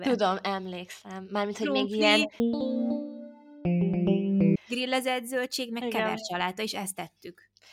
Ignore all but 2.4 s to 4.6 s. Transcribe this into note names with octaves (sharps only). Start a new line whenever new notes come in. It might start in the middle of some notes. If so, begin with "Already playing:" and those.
Already playing: A#3
D4
C4
D4
F3
G3
F3
G3
E3